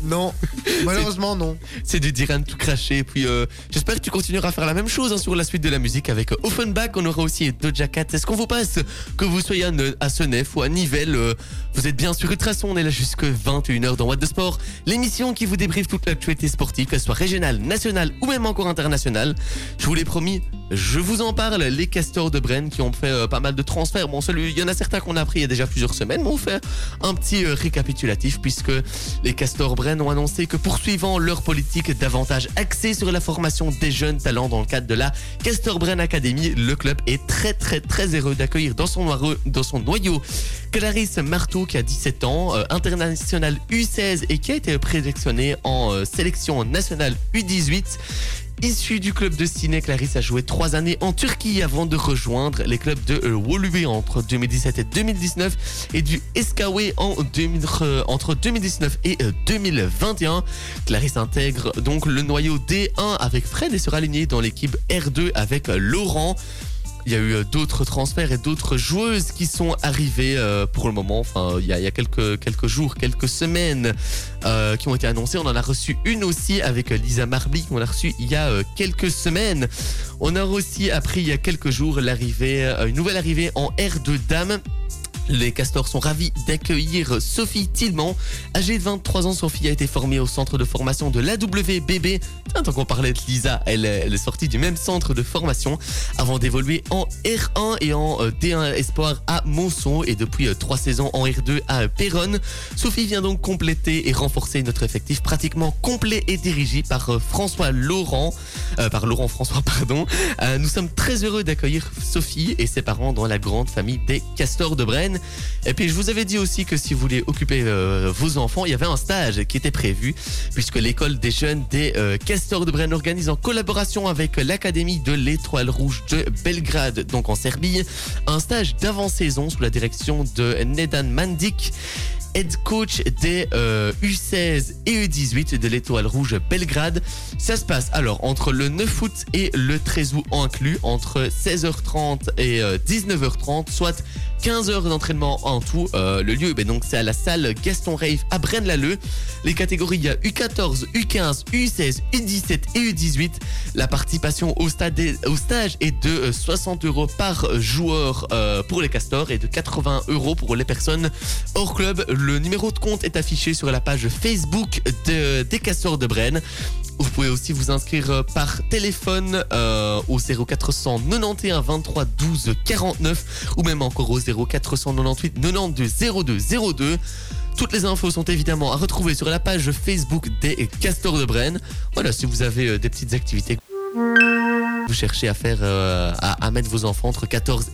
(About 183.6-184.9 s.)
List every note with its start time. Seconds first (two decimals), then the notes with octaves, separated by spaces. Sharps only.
183.70 G4
183.93 A#3
184.16 G6 E7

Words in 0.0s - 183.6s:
Non, malheureusement non. C'est du Diran tout craché. Puis euh, j'espère que tu continueras à faire la même chose hein, sur la suite de la musique avec euh, Offenbach. On aura aussi Doja Cat. Est-ce qu'on vous passe que vous soyez à, Ne- à Senef ou à Nivelles euh, Vous êtes bien sur Ultrason. On est là jusque 21h dans What the Sport. L'émission qui vous débriefe toute l'actualité sportive, qu'elle soit régionale, nationale ou même encore internationale. Je vous l'ai promis, je vous en parle. Les castors de Brenne qui ont fait euh, pas mal de transferts. Bon, celui, il y en a certains qu'on a pris il y a déjà plusieurs semaines, mais on fait un petit euh, récapitulatif puisque les castors Brenne ont annoncé que poursuivant leur politique davantage axée sur la formation des jeunes talents dans le cadre de la Castor Brenne Academy, le club est très très très heureux d'accueillir dans son noyau, dans son noyau Clarisse Marteau qui a 17 ans, euh, international U16 et qui a été présélectionnée en euh, sélection nationale U18. Issue du club de Ciné, Clarisse a joué trois années en Turquie avant de rejoindre les clubs de euh, Woluwe entre 2017 et 2019 et du 2000, euh, entre 2019 et euh, 2021. Clarisse intègre donc le noyau D1 avec Fred et sera alignée dans l'équipe R2 avec euh, Laurent. Il y a eu euh, d'autres transferts et d'autres joueuses qui sont arrivées euh, pour le moment. Enfin, il y a, quelques, jours, quelques semaines euh, qui ont été annoncées. On en a reçu une aussi avec Lisa Marby qu'on a reçue il y a quelques semaines. On a aussi appris il y a quelques jours l'arrivée, une nouvelle arrivée en R2 Dames. Les castors sont ravis d'accueillir Sophie Tillman. Âgée de 23 ans, Sophie a été formée au centre de formation de l'AWBB. Tant qu'on parlait de Lisa, elle, est- sortie du même centre de formation avant d'évoluer en R1 et en euh, D1 Espoir à Monceau et depuis euh, trois saisons en R2 à Péronne. Sophie vient donc compléter et renforcer notre effectif pratiquement complet et dirigé par euh, François Laurent, euh, par Laurent François, pardon. Euh, nous sommes très heureux d'accueillir Sophie et ses parents dans la grande famille des Castors de Brenne. Et puis je vous avais dit aussi que si vous voulez occuper euh, vos enfants, il y avait un stage qui était prévu puisque l'école des jeunes des euh, Castors de Brenne organise en collaboration avec l'académie de l'Étoile Rouge de Belgrade, donc en Serbie, un stage d'avant-saison sous la direction de Nedan Mandik head coach des euh, U16 et U18 de l'Étoile Rouge Belgrade. Ça se passe alors entre le 9 août et le 13 août inclus, entre 16h30 et euh, 19h30, soit 15 heures d'entraînement en tout. Euh, le lieu, ben donc c'est à la salle Gaston Rave à Braine-l'Alleud. Les catégories, il y a U14, U15, U16, U17 et U18. La participation au, stade au stage est de euh, 60 euros par joueur euh, pour les castors et de 80 euros pour les personnes hors club. Le numéro de compte est affiché sur la page Facebook de- des castors de Brenne. Vous pouvez aussi vous inscrire euh, par téléphone euh, au 0491 23 12 49 ou même encore au 0498 92 02 02. Toutes les infos sont évidemment à retrouver sur la page Facebook des Castors de Brenne. Voilà, si vous avez euh, des petites activités que